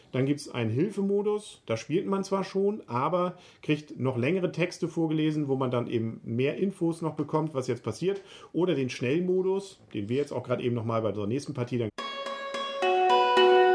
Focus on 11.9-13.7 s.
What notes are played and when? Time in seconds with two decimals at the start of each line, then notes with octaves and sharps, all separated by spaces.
11.98 C#5
12.26 C#5
12.54 C#5
12.82 F#4
13.10 B4
13.37 F#4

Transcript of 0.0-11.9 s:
Dann gibt es einen Hilfemodus, da spielt man zwar schon, aber kriegt noch längere Texte vorgelesen, wo man dann eben mehr Infos noch bekommt, was jetzt passiert. Oder den Schnellmodus, den wir jetzt auch gerade eben nochmal bei unserer nächsten Partie dann